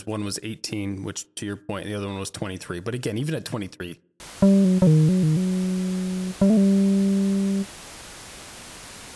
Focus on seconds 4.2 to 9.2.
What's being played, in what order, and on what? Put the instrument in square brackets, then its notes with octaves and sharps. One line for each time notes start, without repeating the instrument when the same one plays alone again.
[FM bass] G3
F#3
F#3
D#3
F#3
D#3
F#3
G3
A3
G3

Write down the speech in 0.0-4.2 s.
One was 18, which to your point, the other one was 23. But again, even at 23,